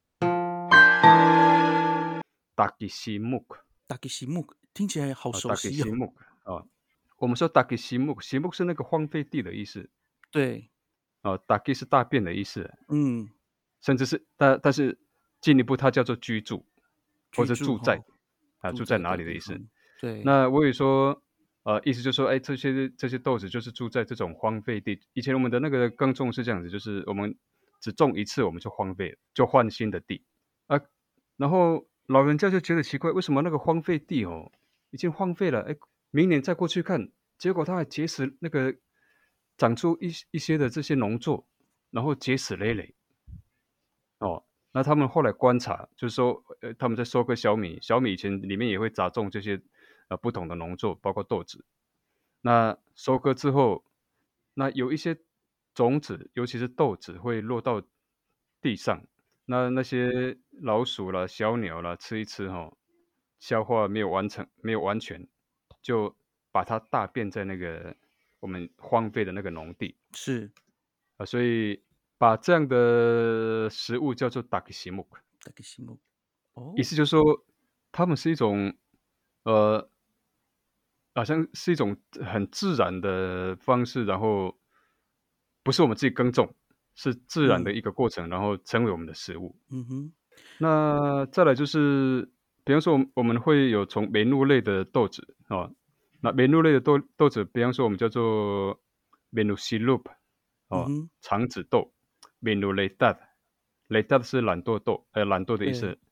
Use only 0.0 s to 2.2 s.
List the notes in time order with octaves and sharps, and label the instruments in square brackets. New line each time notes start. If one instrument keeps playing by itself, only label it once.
[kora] F3
[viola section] D4 A#4 G#5 [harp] C6 G6 B6
[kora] E3 D#4 [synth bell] A5